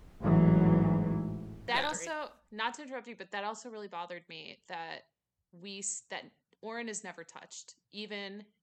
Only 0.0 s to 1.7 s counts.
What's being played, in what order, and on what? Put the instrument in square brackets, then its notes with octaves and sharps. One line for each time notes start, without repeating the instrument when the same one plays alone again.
[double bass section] A1 G#2 E3 F#3